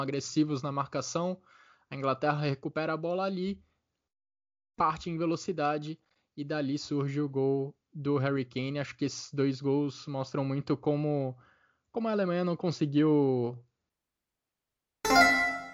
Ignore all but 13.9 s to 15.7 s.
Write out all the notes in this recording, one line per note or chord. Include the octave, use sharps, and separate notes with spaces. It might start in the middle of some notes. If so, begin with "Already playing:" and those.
A4
C4
F5
E5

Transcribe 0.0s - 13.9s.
agressivos na marcação. A Inglaterra recupera a bola ali, parte em velocidade e dali surge o gol do Harry Kane. Acho que esses dois gols mostram muito como, como a Alemanha não conseguiu